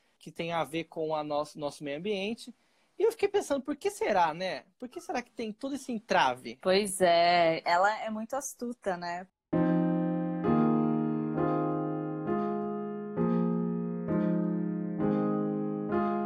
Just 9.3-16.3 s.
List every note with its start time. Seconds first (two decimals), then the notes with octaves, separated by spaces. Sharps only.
9.53 F3 C4 D#4
10.44 D#3 A#3 F4 G#4
11.34 D#3 C4 F4 G#4
12.25 G#3 F4 G#4
13.17 F3 A#3 G#4
14.08 F3 G#3 D#4
14.98 D#3 G#3 C4 G#4
15.89 G#3 F4 G#4